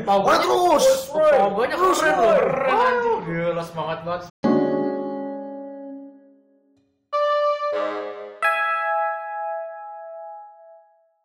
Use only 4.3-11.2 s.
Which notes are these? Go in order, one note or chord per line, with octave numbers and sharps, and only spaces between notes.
G#3 C#4 D4 F#4
D5
G#2
E5 G#5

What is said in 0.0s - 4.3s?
Oh. Pogonya Terus, keren bro. loh. Keren Gila semangat banget tuh.